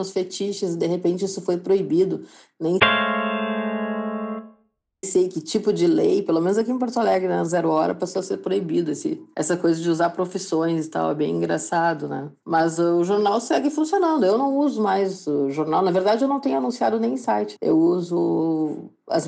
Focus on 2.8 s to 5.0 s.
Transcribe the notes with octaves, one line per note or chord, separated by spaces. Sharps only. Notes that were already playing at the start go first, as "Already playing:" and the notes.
G#3 A3 C5 C#5 F5